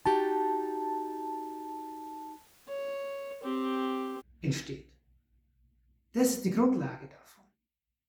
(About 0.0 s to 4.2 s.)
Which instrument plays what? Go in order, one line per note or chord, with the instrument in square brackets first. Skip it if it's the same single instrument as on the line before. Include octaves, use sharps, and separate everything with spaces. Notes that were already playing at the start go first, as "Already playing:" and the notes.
[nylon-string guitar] D#4 F#4 G4 [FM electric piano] A5
[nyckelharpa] C#5
C4 G4